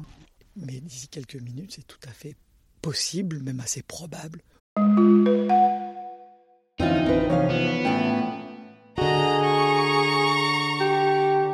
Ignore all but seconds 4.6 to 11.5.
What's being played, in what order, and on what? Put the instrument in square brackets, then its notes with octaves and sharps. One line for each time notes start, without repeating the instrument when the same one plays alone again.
[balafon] G#3
F4
B4
F#5
[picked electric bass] F2 [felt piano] D3 E3 [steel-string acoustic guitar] C4 C#4 F4 [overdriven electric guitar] D#4
[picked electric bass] A1 [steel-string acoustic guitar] C4 B4
[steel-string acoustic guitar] C3 C#4 F5 [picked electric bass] E3 F3 [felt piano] C#5
[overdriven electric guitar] B3 [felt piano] F4
[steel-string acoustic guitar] A2 G5 [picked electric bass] A3 C#4
[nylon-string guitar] D3 F#4 [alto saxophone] G#4 [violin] D#5 A#5
[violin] A#5 C#6
[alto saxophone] G4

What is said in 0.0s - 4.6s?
hein. Mais d'ici quelques minutes, c'est tout à fait possible, même assez probable,